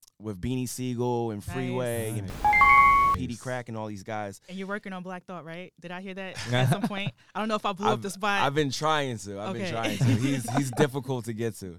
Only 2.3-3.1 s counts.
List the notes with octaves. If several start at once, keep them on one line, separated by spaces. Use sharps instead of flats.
G#5
C7
C#6
C#7
C#6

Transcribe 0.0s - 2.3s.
with Beanie Sigel and Nice. Freeway and Nice.